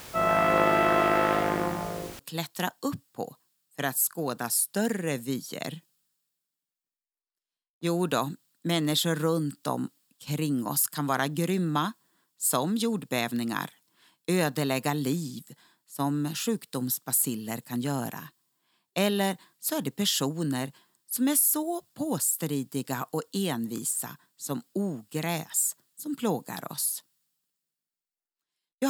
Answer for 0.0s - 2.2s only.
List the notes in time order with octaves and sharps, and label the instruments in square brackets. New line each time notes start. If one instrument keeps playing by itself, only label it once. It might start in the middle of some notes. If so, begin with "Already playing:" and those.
[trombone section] G#1 F3 [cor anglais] E5